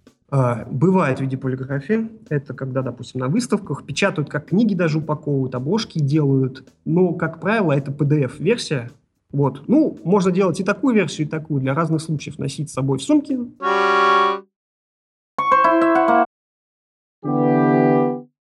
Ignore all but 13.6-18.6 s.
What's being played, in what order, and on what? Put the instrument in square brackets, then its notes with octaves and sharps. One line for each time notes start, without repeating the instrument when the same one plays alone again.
[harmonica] G3 C#4 F#4
[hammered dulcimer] C#6
C5
E4
E5
F#5
A#3
[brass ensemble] D3 E3 B3 G4